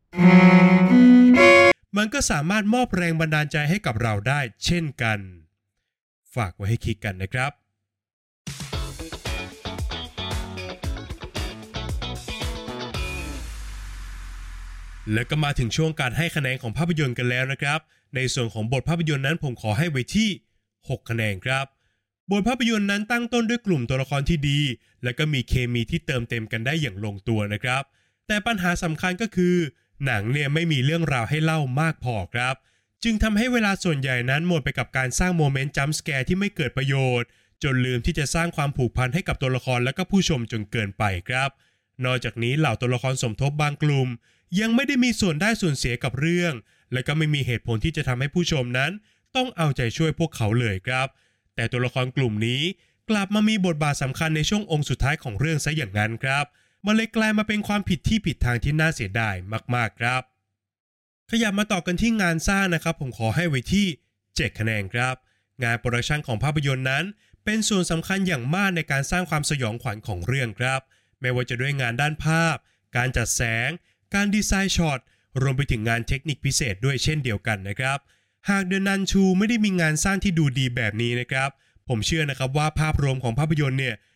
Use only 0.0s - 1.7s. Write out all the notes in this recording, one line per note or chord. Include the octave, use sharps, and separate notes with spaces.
F3 F#3
B3
F4 C#5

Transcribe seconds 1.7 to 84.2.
มันก็สามารถมอบแรงบันดาลใจให้กับเราได้ เช่นกันฝากไว้ให้คิดกันนะครับแล้วก็มาถึงช่วงการให้คะแนนของภาพยนตร์กันแล้วนะครับในส่วนของบทภาพยนตร์นั้นผมขอให้ไว้ที่ 6 คะแนนครับ บทภาพยนตร์นั้นตั้งต้นด้วยกลุ่มตัวละครที่ดีและก็มีเคมีที่เติมเต็มกันได้อย่างลงตัวนะครับแต่ปัญหาสำคัญก็คือหนังเนี่ยไม่มีเรื่องราวให้เล่ามากพอครับจึงทำให้เวลาส่วนใหญ่นั้นหมดไปกับการสร้างโมเมนต์จัมป์สแกร์ที่ไม่เกิดประโยชน์จนลืมที่จะสร้างความผูกพันให้กับตัวละครและก็ผู้ชมจนเกินไปครับนอกจากนี้เหล่าตัวละครสมทบบางกลุ่มยังไม่ได้มีส่วนได้ส่วนเสียกับเรื่องและก็ไม่มีเหตุผลที่จะทำให้ผู้ชมนั้นต้องเอาใจช่วยพวกเขาเลยครับแต่ตัวละครกลุ่มนี้กลับมามีบทบาทสำคัญในช่วงองค์สุดท้ายของเรื่องซะอย่างนั้นครับมันเลยกลายมาเป็นความผิดที่ผิดทางที่น่าเสียดายมากๆครับขยับมาต่อกันที่งานสร้างนะครับ ผมขอให้ไว้ที่ 7 คะแนนครับ งานโปรดักชันของภาพยนตร์นั้นเป็นส่วนสำคัญอย่างมากในการสร้างความสยองขวัญของเรื่องครับไม่ว่าจะด้วยงานด้านภาพการจัดแสงการดีไซน์ช็อตรวมไปถึงงานเทคนิคพิเศษด้วยเช่นเดียวกันนะครับ หาก The Nun 2 ไม่ได้มีงานสร้างที่ดูดีแบบนี้นะครับ ผมเชื่อนะครับว่าภาพรวมของภาพยนตร์เนี่ย